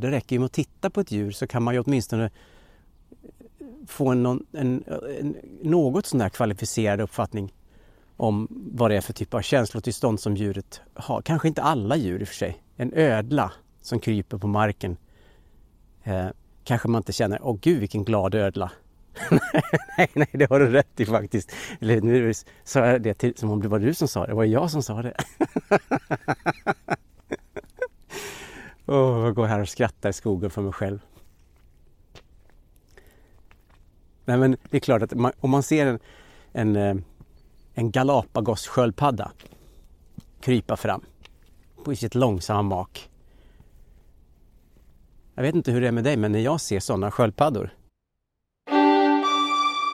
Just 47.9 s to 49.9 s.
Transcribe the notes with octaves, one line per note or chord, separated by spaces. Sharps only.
D4 G4
D6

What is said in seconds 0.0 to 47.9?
Det räcker ju med att titta på ett djur så kan man ju åtminstone få en, en, en något sån där kvalificerad uppfattning om vad det är för typ av känslotillstånd som djuret har. Kanske inte alla djur i och för sig. En ödla som kryper på marken eh, kanske man inte känner, åh gud vilken glad ödla. nej, nej, det har du rätt i faktiskt. Eller nu sa jag det till, som om det var du som sa det. Det var jag som sa det. oh, jag går här och skrattar i skogen för mig själv. Nej, men det är klart att man, om man ser en, en, eh, en Galapagos-sköldpadda krypa fram på sitt långsamma mak. Jag vet inte hur det är med dig, men när jag ser sådana sköldpaddor,